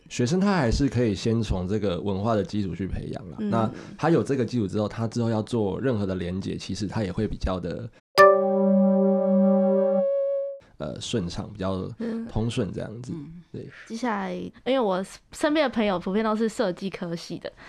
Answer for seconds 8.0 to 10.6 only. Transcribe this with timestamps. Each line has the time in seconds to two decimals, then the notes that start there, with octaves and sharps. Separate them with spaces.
8.18 G3 C#5 D5 D6 A6